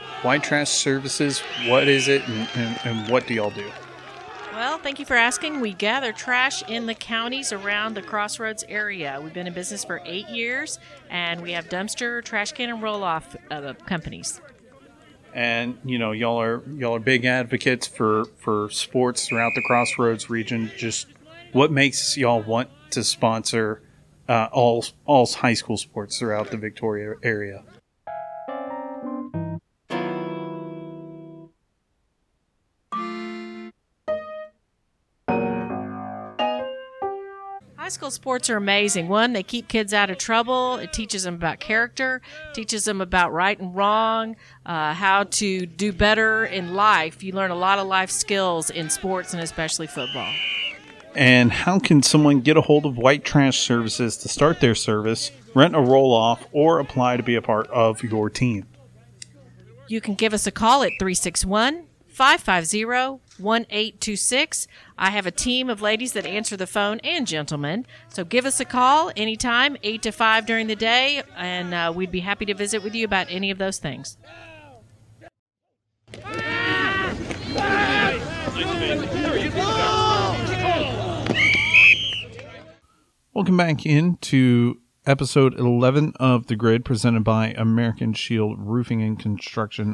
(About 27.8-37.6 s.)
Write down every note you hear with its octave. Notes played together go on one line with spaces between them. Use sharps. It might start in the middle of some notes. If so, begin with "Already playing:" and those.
E5 F5 G#5
C4 C#4 D5
A#5
B3 D4 C6
G2 E3 D#4
D#3 F#3 B3 E4 F4
A3 F4 D6
D#5
E2 A#2 F#3 A#4 F#5 D#7
G#1
B3 D#5 G#5 F7
C5
G4